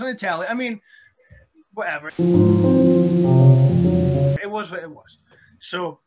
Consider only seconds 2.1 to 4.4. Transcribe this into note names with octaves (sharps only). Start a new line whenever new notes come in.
F3
G#2
F3
C4
F3
F3
F3
C3
C#3
C#3
F2
F#3
C#3
C#3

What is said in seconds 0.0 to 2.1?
on the telly. I mean, whatever.